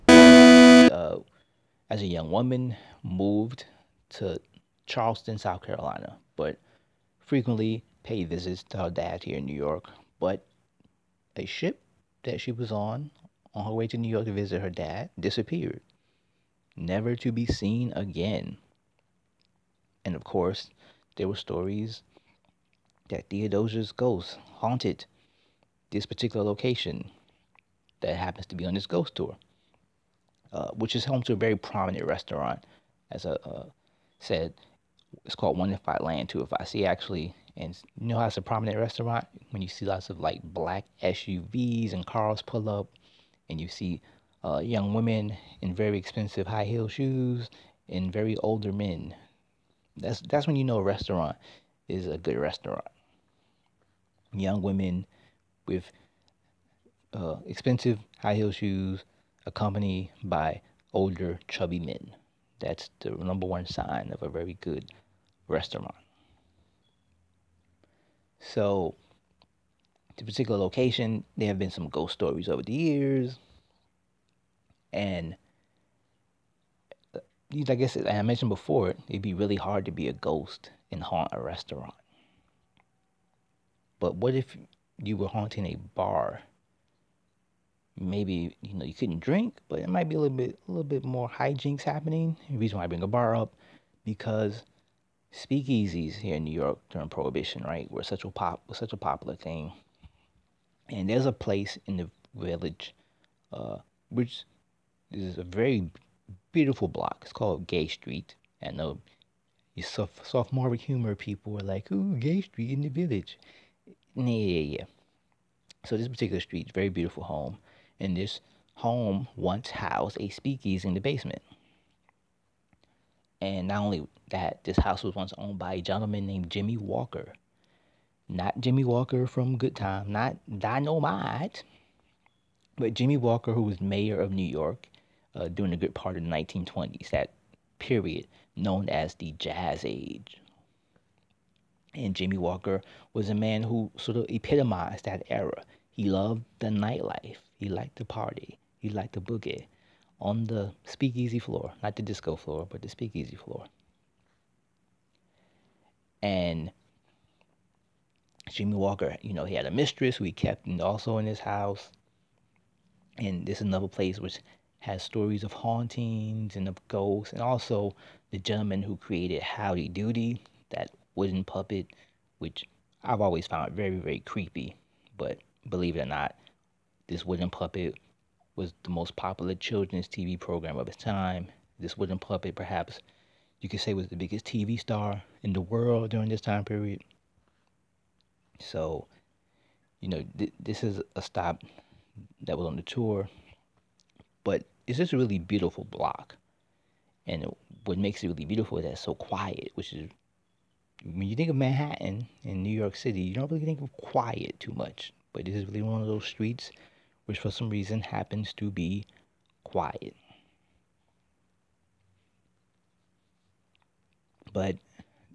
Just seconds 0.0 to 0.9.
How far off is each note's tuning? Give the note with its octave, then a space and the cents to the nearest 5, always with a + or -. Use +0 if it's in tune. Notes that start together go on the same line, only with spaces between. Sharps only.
B3 +10 E4 +0